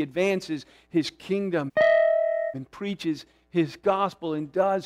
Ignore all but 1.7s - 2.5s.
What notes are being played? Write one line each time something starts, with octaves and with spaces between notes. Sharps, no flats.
D#5 E5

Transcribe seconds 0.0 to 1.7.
advances his kingdom